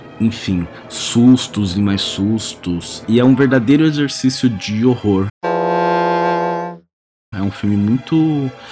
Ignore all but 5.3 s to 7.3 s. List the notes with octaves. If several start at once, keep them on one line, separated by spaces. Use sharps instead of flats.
E2 F3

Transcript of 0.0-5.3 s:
enfim, sustos e mais sustos. E é um verdadeiro exercício de horror.